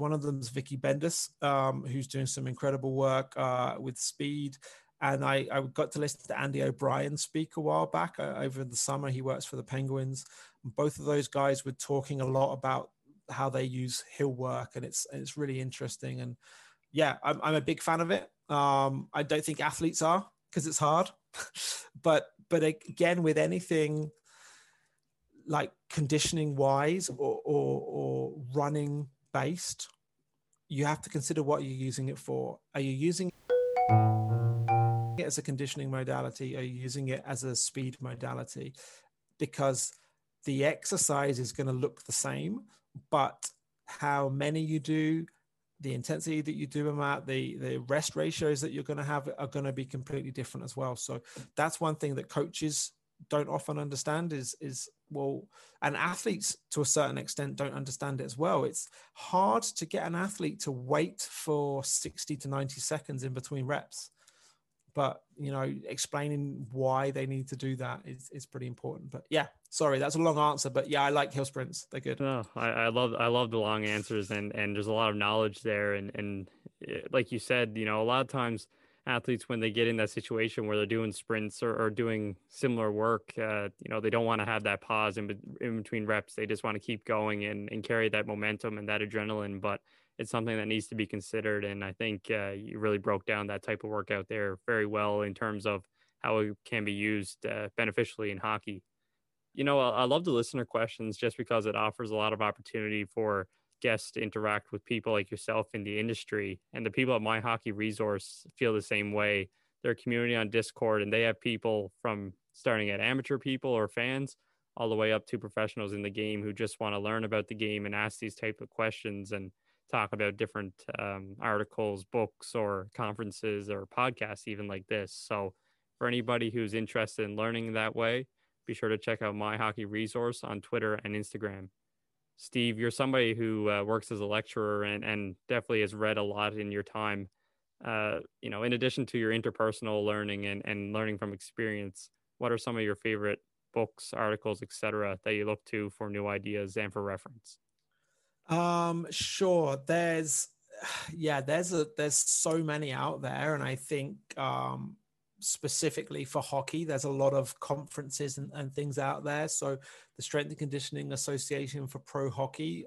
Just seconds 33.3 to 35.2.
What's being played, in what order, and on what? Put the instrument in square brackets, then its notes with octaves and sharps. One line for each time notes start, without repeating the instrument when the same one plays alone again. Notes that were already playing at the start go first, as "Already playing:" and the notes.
[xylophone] B4
F#5
[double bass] A2 [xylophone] F#5
[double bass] A#2
[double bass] A#2 [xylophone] G5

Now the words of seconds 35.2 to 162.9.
it as a conditioning modality? Are you using it as a speed modality? Because the exercise is going to look the same, but how many you do, the intensity that you do them at, the the rest ratios that you're going to have are going to be completely different as well. So that's one thing that coaches don't often understand is is well and athletes to a certain extent don't understand it as well it's hard to get an athlete to wait for 60 to 90 seconds in between reps but you know explaining why they need to do that is, is pretty important. But yeah sorry that's a long answer but yeah i like hill sprints. They're good. No I, I love i love the long answers and and there's a lot of knowledge there and and eh, like you said you know a lot of times athletes when they get in that situation where they're doing sprints or, or doing similar work uh, you know they don't want to have that pause in, in between reps. They just want to keep going and, and carry that momentum and that adrenaline. But it's something that needs to be considered. And I think uh, you really broke down that type of workout there very well in terms of how it can be used uh, beneficially in hockey. You know, I, love the listener questions just because it offers a lot of opportunity for guests to interact with people like yourself in the industry. And the people at My Hockey Resource feel the same way. They're a community on Discord, and they have people from starting at amateur people or fans all the way up to professionals in the game who just want to learn about the game and ask these type of questions. And talk about different um, articles, books, or conferences or podcasts, even like this. So, for anybody who's interested in learning that way, be sure to check out My Hockey Resource on Twitter and Instagram. Steve, you're somebody who uh, works as a lecturer and, and definitely has read a lot in your time. Uh, you know, in addition to your interpersonal learning and, and learning from experience, what are some of your favorite books, articles, etc., that you look to for new ideas and for reference? Um, sure. There's yeah, there's a there's so many out there, and I think um specifically for hockey, there's a lot of conferences and, and things out there. So the Strength and Conditioning Association for Pro Hockey